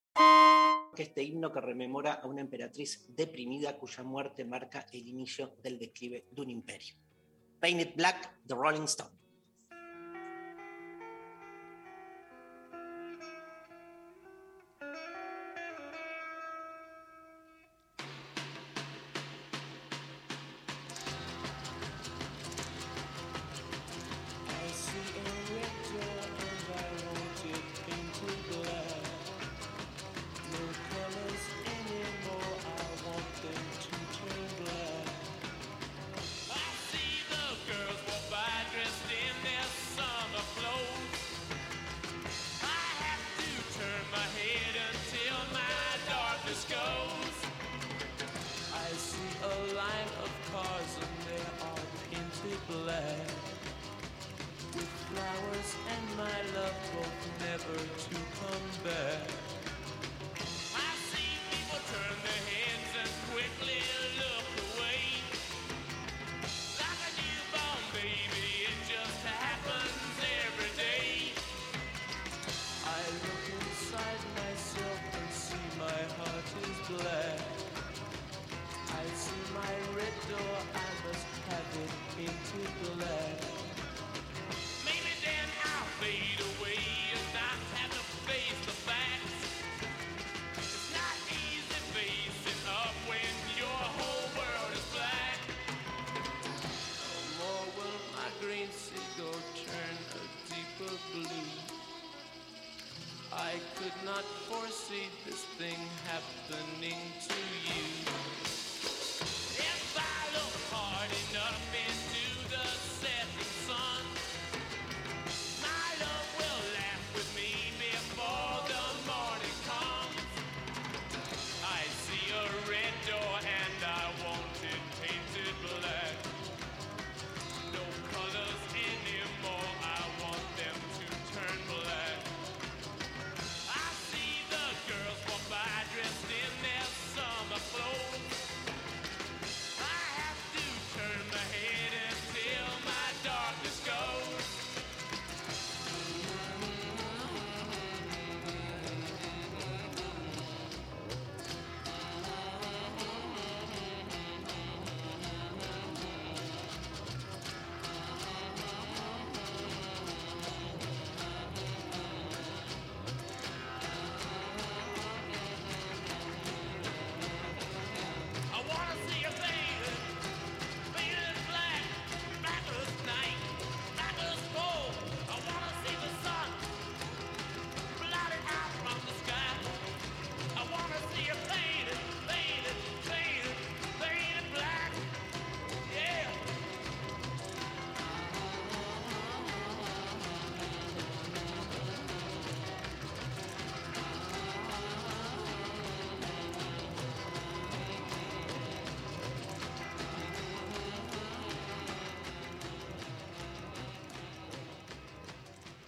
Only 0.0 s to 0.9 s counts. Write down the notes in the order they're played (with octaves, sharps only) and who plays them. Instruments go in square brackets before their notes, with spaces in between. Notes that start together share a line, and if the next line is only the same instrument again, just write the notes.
[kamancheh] D#4 C6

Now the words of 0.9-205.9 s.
que este himno que rememora a una emperatriz deprimida cuya muerte marca el inicio del declive de un imperio. Painted Black, The Rolling Stone.